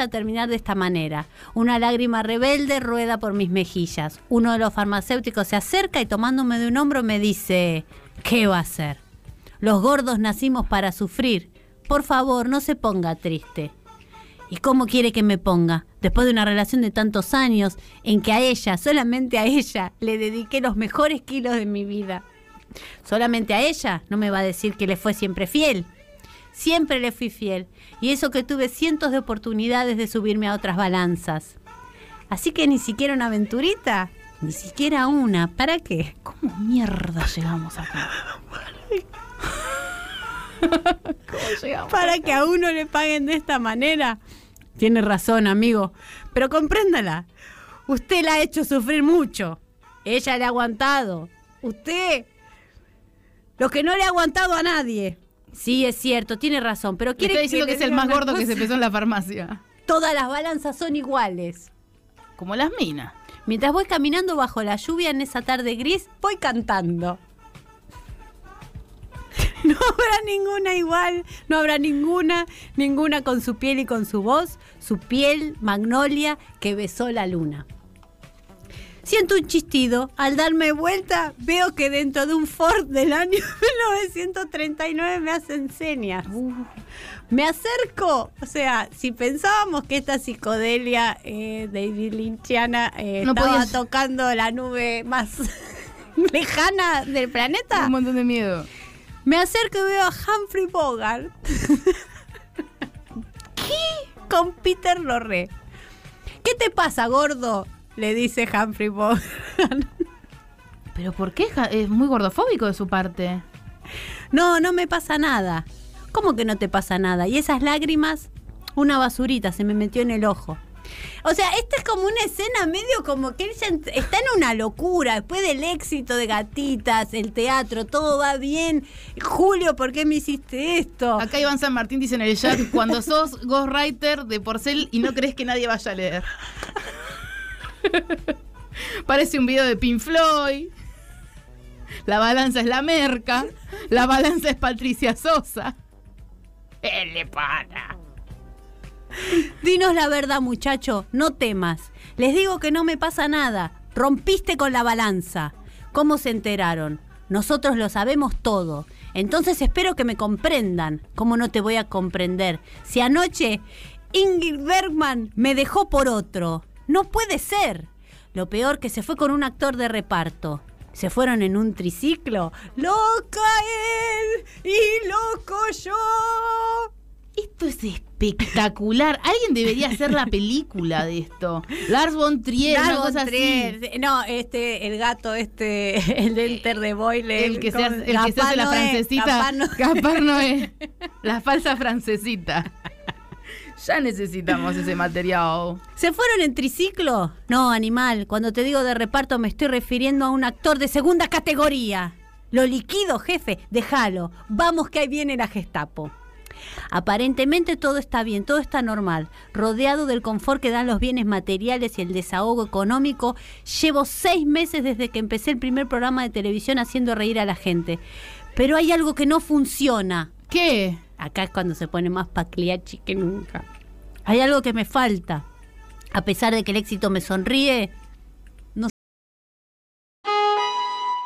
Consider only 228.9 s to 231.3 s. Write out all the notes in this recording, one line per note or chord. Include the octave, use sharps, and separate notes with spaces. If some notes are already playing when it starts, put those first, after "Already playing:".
G#4
B5